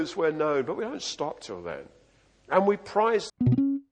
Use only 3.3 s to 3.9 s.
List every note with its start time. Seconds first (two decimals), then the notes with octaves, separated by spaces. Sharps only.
3.41 B3
3.46 B2
3.52 B3
3.58 C#4